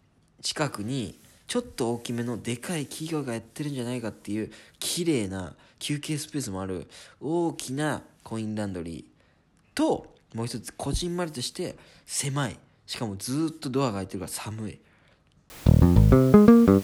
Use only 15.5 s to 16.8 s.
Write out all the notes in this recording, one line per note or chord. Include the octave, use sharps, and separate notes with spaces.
D#1
F2
G#1
C3
G#3
A#3
G2